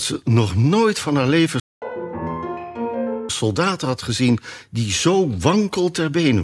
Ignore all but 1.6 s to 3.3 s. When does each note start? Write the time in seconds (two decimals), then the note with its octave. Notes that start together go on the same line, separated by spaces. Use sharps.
1.82 B4
1.95 F3
2.13 E2
2.27 C6
2.42 F4
2.57 D#7
2.75 A#3
2.93 C5
3.06 A4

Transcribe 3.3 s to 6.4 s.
soldaten had gezien... die zo wankel ter been